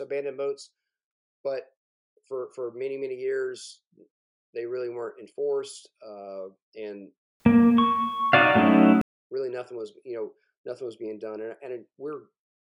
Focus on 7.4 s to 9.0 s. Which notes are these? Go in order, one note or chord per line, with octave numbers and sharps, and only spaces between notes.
A#3
C#6
D#4 F#4 D5 F5
F#3 A3 C#4 D#4 E4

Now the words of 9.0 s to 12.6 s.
really nothing was you know nothing was being done. And, and we're